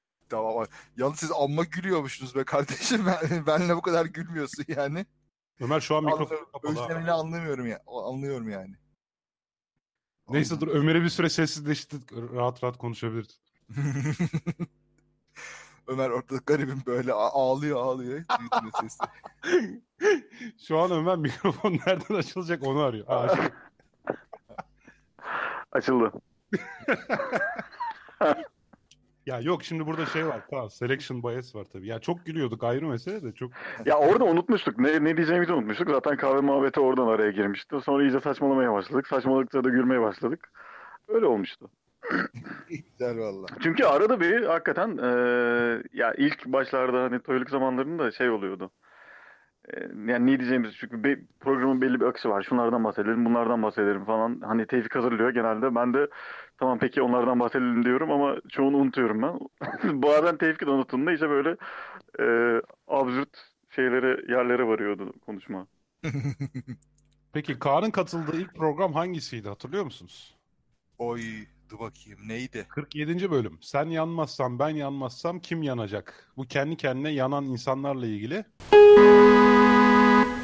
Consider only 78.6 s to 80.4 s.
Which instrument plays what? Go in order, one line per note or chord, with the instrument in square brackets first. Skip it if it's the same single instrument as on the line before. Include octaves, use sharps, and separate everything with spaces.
[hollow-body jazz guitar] G#4
[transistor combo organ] G#3 B3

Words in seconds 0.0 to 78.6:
Tamam. Yalnız siz amma gülüyormuşsunuz be kardeşim. Ben, benle bu kadar gülmüyorsun yani. Ömer şu an mikrofonu kapalı. Özlemini anlamıyorum ya. Anlıyorum yani. Neyse dur Ömer'i bir süre sessizleştirdik. Rahat rahat konuşabiliriz. Ömer ortada garibim böyle ağlıyor ağlıyor. Duyduğunuz sesi. Şu an Ömer mikrofon nereden açılacak onu arıyor. Aa, açıldı. Açıldı. Ya yok şimdi burada şey var. Tamam, selection bias var tabii. Ya çok gülüyorduk ayrı mesele de çok Ya orada unutmuştuk. Ne, ne diyeceğimizi unutmuştuk. Zaten kahve muhabbeti oradan araya girmişti. Sonra iyice saçmalamaya başladık. Saçmalıkta da gülmeye başladık. Öyle olmuştu. Güzel valla. Çünkü arada bir hakikaten e, ya ilk başlarda hani toyluk zamanlarında şey oluyordu. Yani ne diyeceğimiz çünkü be- programın belli bir akışı var. Şunlardan bahsedelim, bunlardan bahsedelim falan. Hani Tevfik hazırlıyor genelde. Ben de tamam peki onlardan bahsedelim diyorum ama çoğunu unutuyorum ben. Bazen Tevfik de unuttuğunda işte böyle e, absürt şeylere, yerlere varıyordu konuşma. Peki Kaan'ın katıldığı ilk program hangisiydi hatırlıyor musunuz? Oy dur bakayım neydi? 47. bölüm. Sen yanmazsan ben yanmazsam kim yanacak? Bu kendi kendine yanan insanlarla ilgili.